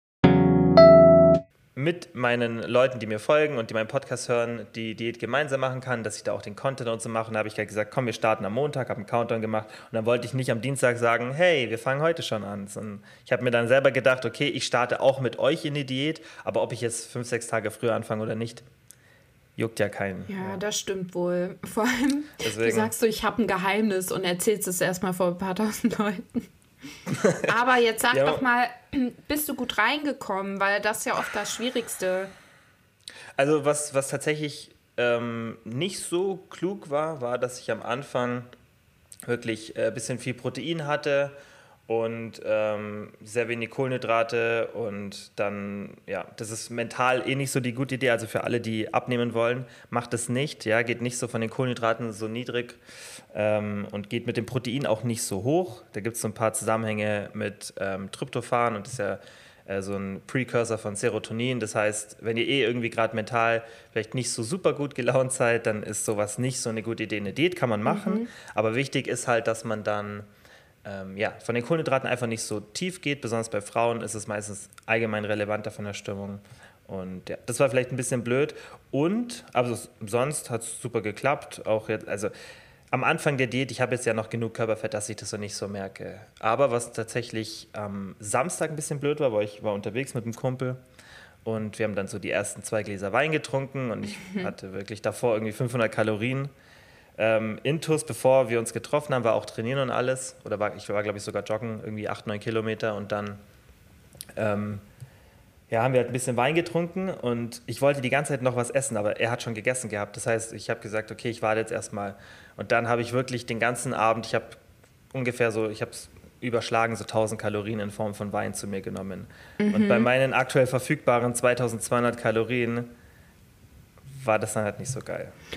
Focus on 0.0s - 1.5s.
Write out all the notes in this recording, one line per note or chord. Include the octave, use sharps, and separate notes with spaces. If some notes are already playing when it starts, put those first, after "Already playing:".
E2 C#3 F#3
E5